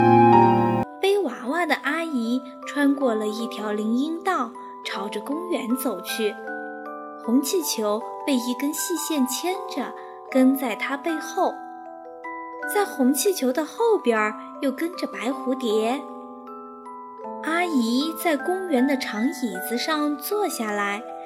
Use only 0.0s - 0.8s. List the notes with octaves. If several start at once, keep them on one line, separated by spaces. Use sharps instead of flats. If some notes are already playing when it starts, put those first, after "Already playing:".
Already playing: A#2 C4 G5 G#5
G3 A#5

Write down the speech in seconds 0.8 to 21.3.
背娃娃的阿姨穿过了一条林荫道，朝着公园走去。红气球被一根细线牵着，跟在她背后。在红气球的后边又跟着白蝴蝶。阿姨在公园的长椅子上坐下来，